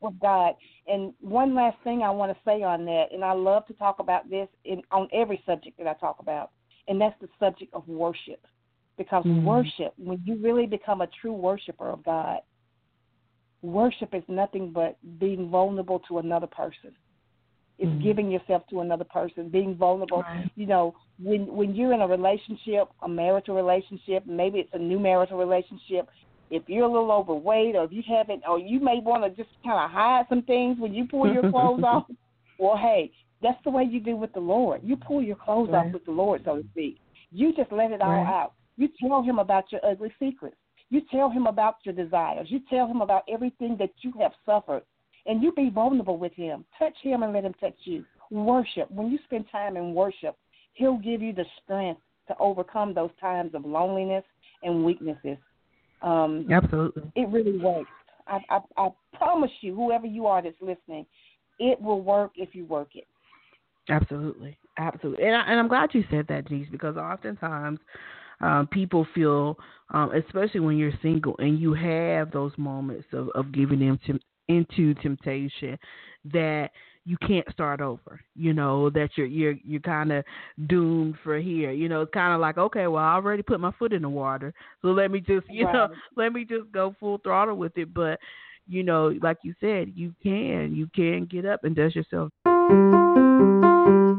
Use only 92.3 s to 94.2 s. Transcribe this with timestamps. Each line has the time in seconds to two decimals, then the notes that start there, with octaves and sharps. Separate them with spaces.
92.46 F4
92.69 G3
92.93 F4
93.16 C4
93.39 G3
93.63 F4
93.86 G3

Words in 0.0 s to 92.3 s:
with God. And one last thing I want to say on that, and I love to talk about this in on every subject that I talk about, and that's the subject of worship. Because Mhm. worship, when you really become a true worshiper of God, worship is nothing but being vulnerable to another person. It's Mhm. giving yourself to another person, being vulnerable. Right. You know, when when you're in a relationship, a marital relationship, maybe it's a new marital relationship. If you're a little overweight, or if you haven't, or you may want to just kind of hide some things when you pull your clothes off. Well, hey, that's the way you do with the Lord. You pull your clothes Right. off with the Lord, so to speak. You just let it all Right. out. You tell him about your ugly secrets. You tell him about your desires. You tell him about everything that you have suffered. And you be vulnerable with him. Touch him and let him touch you. Worship. When you spend time in worship, he'll give you the strength to overcome those times of loneliness and weaknesses. Um, Absolutely. it really works. I, I, I promise you, whoever you are that's listening, it will work if you work it. Absolutely, absolutely, and I, and I'm glad you said that, Denise, because oftentimes um, people feel, um, especially when you're single and you have those moments of, of giving them to, into temptation, that you can't start over. You know that you're you're you're kind of doomed for here. You know, it's kind of like okay, well, I already put my foot in the water, so let me just you know let me just go full throttle with it. But you know, like you said, you can you can get up and dust yourself